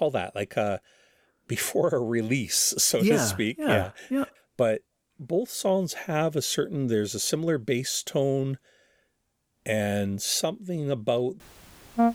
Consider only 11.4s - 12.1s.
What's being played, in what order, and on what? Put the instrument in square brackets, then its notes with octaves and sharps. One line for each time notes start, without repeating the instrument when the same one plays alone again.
[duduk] A#3